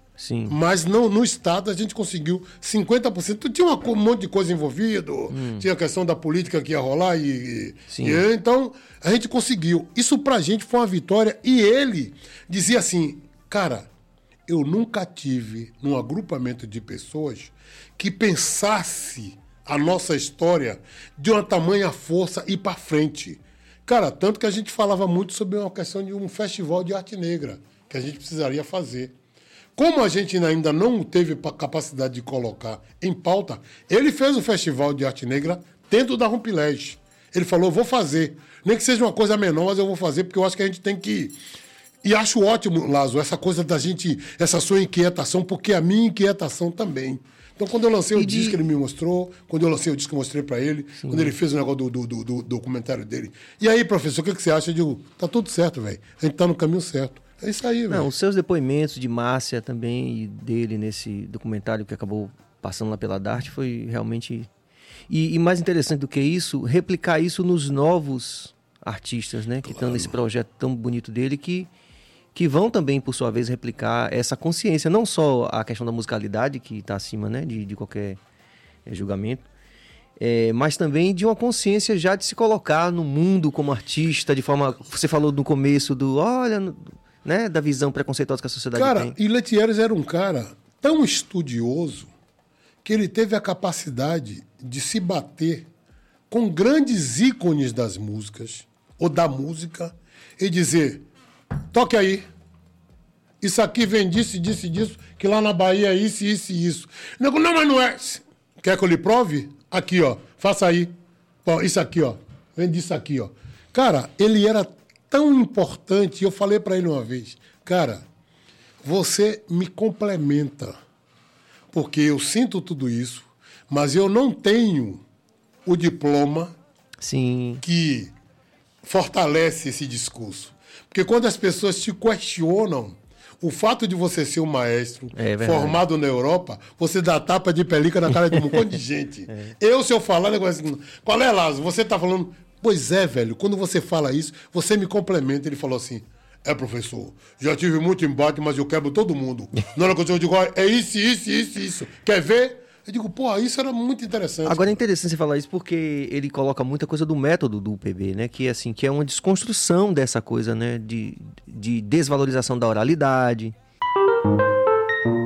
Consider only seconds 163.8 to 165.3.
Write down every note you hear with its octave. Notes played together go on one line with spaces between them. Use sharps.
B5
G4
A#4
G#2
C5
A4
A#6
A#2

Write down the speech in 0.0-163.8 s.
Sim. mas não, no estado a gente conseguiu 50%. Tinha uma co- um monte de coisa envolvido, tinha a questão da política que ia rolar e, e então a gente conseguiu. Isso pra gente foi uma vitória e ele dizia assim, cara, eu nunca tive num agrupamento de pessoas que pensasse a nossa história de uma tamanha força e para frente. Cara, tanto que a gente falava muito sobre uma questão de um festival de arte negra que a gente precisaria fazer. Como a gente ainda não teve pa- capacidade de colocar em pauta, ele fez o festival de arte negra dentro da Rumpilés. Ele falou, vou fazer. Nem que seja uma coisa menor, mas eu vou fazer, porque eu acho que a gente tem que. E acho ótimo, Lazo, essa coisa da gente, essa sua inquietação, porque a minha inquietação também. Então, quando eu lancei E o de- disco, ele me mostrou. Quando eu lancei o disco, eu mostrei pra ele. Quando ele fez o negócio do, do, do- do documentário dele. E aí, professor, o que, que você acha? Eu digo, tá tudo certo, velho. A gente tá no caminho certo. É isso aí, Não, velho. os seus depoimentos de Márcia também e dele nesse documentário que acabou passando lá pela Dart foi realmente. E, e mais interessante do que isso, replicar isso nos novos artistas, né? Que estão nesse projeto tão bonito dele que, que vão também, por sua vez, replicar essa consciência. Não só a questão da musicalidade, que está acima né, de, de qualquer eh, julgamento. eh, mas também de uma consciência já de se colocar no mundo como artista, de forma. Você falou no começo do. Olha, né, da visão preconceituosa que a sociedade Cara, tem. e Letieres era um cara tão estudioso que ele teve a capacidade de se bater com grandes ícones das músicas, ou da música, e dizer: toque aí. Isso aqui vem disso, disso, disso, que lá na Bahia é isso, isso e isso. Nego, Não, mas não é. Quer que eu lhe prove? Aqui, ó. Faça aí. Ó, isso aqui, ó. Vem disso aqui, ó. Cara, ele era tão importante. Eu falei pra ele uma vez, cara, você me complementa. Porque eu sinto tudo isso, mas eu não tenho o diploma Sim. que fortalece esse discurso. Porque quando as pessoas te questionam, o fato de você ser um maestro É formado na Europa, você dá tapa de pelica na cara de um monte de gente. Eu, se eu falar, negócio assim, qual é, Lázaro? Você tá falando. Pois é, velho, quando você fala isso, você me complementa. Ele falou assim. É, professor, já tive muito embate, mas eu quebro todo mundo. Na hora que eu digo, é isso, isso, isso, isso. Quer ver? Eu digo, pô, isso era muito interessante. Agora é interessante você falar isso porque ele coloca muita coisa do método do UPB, né? Que é assim, que é uma desconstrução dessa coisa, né? De, de desvalorização da oralidade.